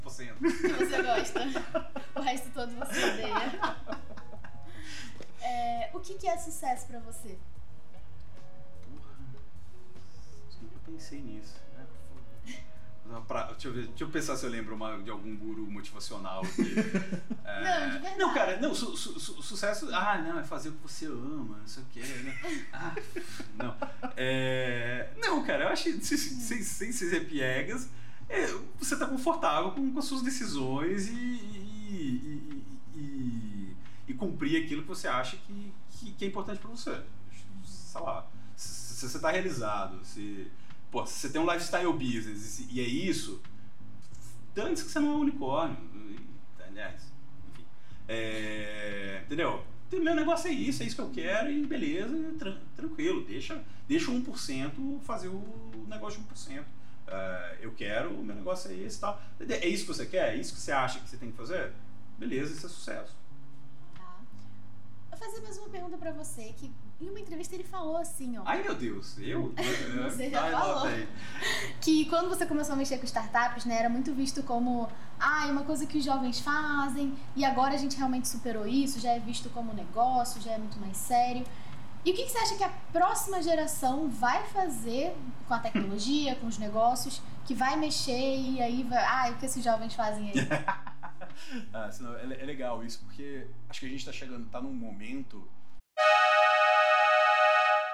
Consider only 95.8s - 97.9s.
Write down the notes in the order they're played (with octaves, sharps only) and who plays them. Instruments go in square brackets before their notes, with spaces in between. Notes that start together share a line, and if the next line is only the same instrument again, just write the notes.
[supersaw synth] D#5 F#5 G#5 E6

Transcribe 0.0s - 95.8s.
Você gosta. O resto todo você odeia. É, o que, que é sucesso pra você? Pensei nisso. né? Pra- Deixa eu, ver, deixa eu pensar se eu lembro uma- de algum guru motivacional aqui. É, Não, de verdade. Não, cara, não, su- su- su- sucesso. Ah, não, é fazer o que você ama, não sei o que, né? Ah, não. É, não, cara, eu acho que sem, sem, sem ser piegas, é, você tá confortável com, com as suas decisões e, e, e- e- e cumprir aquilo que você acha que, que, que é importante pra você. Sei lá, se, se você tá realizado, se, pô, se você tem um lifestyle business e, é isso, antes que você não é um unicórnio. e- Aliás, enfim. É, entendeu? Meu negócio é isso, é isso que eu quero e beleza, tran- tranquilo. Deixa, deixa o 1% fazer o negócio de 1%. É, eu quero, o meu negócio é esse e tal. É isso que você quer? É isso que você acha que você tem que fazer? Beleza, isso é sucesso. Tá. Vou fazer mais uma pergunta pra você, que em uma entrevista ele falou assim, ó. Ai meu Deus, eu? Você já Ai, lá falou. que quando você começou a mexer com startups, né, era muito visto como, ah, é uma coisa que os jovens fazem, e agora a gente realmente superou isso, já é visto como negócio, já é muito mais sério. E o que, que você acha que a próxima geração vai fazer com a tecnologia, com os negócios, que vai mexer e aí vai. Ah, o que esses jovens fazem aí? Ah, é, é legal isso, porque acho que a gente está chegando, tá num momento